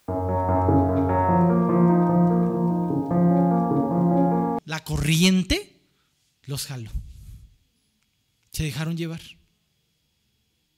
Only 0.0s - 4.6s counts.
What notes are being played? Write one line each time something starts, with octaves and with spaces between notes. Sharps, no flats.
F#2
F#3
F#2
C#3
F#2
F#3
F3
A#3
F3
D#4
F3
A#3
F3
D#4
C#3
F3
C#4
A#3
C#3
F3
C#4
A#3